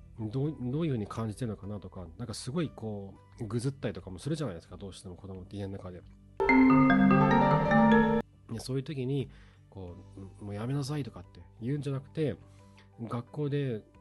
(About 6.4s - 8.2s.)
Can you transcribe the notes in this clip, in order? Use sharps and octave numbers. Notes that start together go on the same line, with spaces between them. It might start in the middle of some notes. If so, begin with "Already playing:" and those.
Already playing: G4 A4 A#4 C5
C4
D3
G3
D3 G4
A4
A#3 A#4
D5
D#3 A4
D5
A3
A#4
A4 A#4